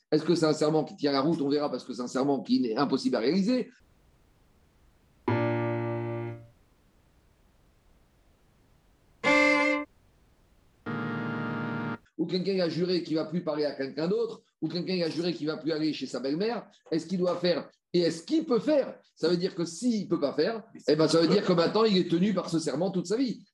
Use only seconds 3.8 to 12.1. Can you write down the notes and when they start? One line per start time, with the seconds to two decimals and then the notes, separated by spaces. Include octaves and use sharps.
5.28 A#2 D4
9.24 D4 C5
10.86 A#2 D3 D#3 G#3 A#3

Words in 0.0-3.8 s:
Est-ce que c'est un serment qui tient la route? On verra parce que c'est un serment qui est impossible à réaliser.